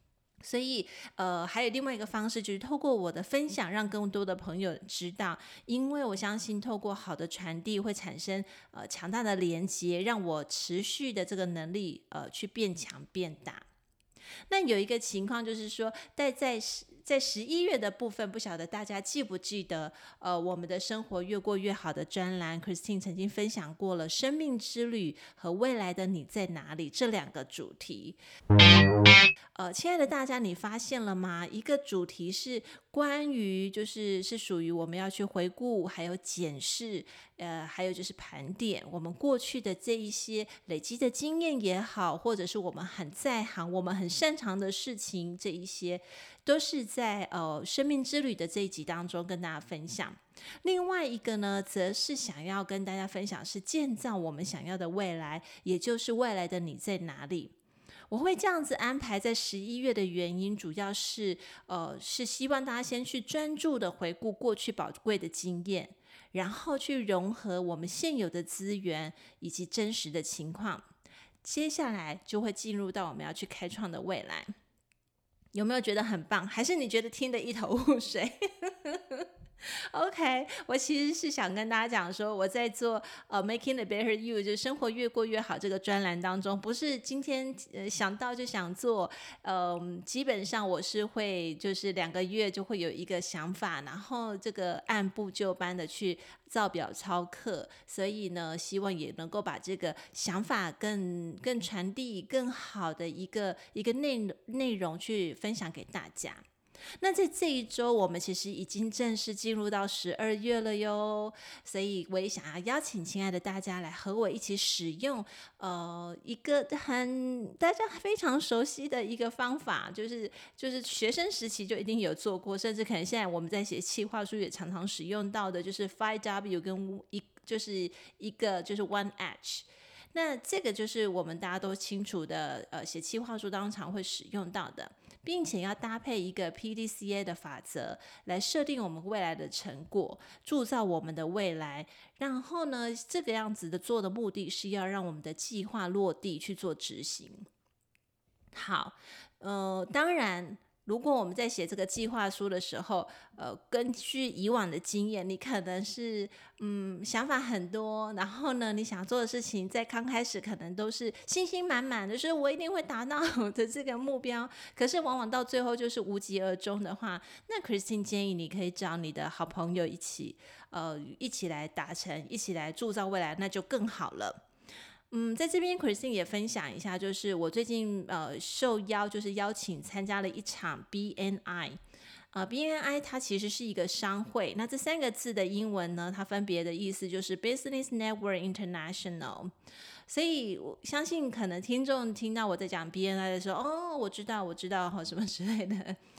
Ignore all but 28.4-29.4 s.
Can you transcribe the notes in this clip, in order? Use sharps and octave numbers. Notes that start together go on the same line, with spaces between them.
G#2
G2 F3
G#2
G3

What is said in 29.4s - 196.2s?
呃，亲爱的大家，你发现了吗？一个主题是关于，就是是属于我们要去回顾，还有检视，呃，还有就是盘点我们过去的这一些累积的经验也好，或者是我们很在行、我们很擅长的事情，这一些都是在呃生命之旅的这一集当中跟大家分享。另外一个呢，则是想要跟大家分享，是建造我们想要的未来，也就是未来的你在哪里。我会这样子安排在十一月的原因，主要是呃，是希望大家先去专注的回顾过去宝贵的经验，然后去融合我们现有的资源以及真实的情况，接下来就会进入到我们要去开创的未来。有没有觉得很棒？还是你觉得听得一头雾水？OK，我其实是想跟大家讲说，我在做呃 Making a Better You，就是生活越过越好这个专栏当中，不是今天呃想到就想做，嗯、呃，基本上我是会就是两个月就会有一个想法，然后这个按部就班的去照表操课，所以呢，希望也能够把这个想法更更传递更好的一个一个内内容去分享给大家。那在这一周，我们其实已经正式进入到十二月了哟，所以我也想要邀请亲爱的大家来和我一起使用，呃，一个很大家非常熟悉的一个方法，就是就是学生时期就一定有做过，甚至可能现在我们在写企划书也常常使用到的，就是 Five W 跟一就是一个就是 One H。那这个就是我们大家都清楚的，呃，写企划书当常会使用到的，并且要搭配一个 PDCA 的法则来设定我们未来的成果，铸造我们的未来。然后呢，这个样子的做的目的是要让我们的计划落地去做执行。好，呃，当然。如果我们在写这个计划书的时候，呃，根据以往的经验，你可能是嗯想法很多，然后呢，你想做的事情在刚开始可能都是信心满满的，就是我一定会达到 我的这个目标。可是往往到最后就是无疾而终的话，那 Christine 建议你可以找你的好朋友一起，呃，一起来达成，一起来铸造未来，那就更好了。嗯，在这边，Christine 也分享一下，就是我最近呃受邀，就是邀请参加了一场 BNI，呃，BNI 它其实是一个商会，那这三个字的英文呢，它分别的意思就是 Business Network International。所以我相信，可能听众听到我在讲 BNI 的时候，哦，我知道，我知道哈，什么 之类的。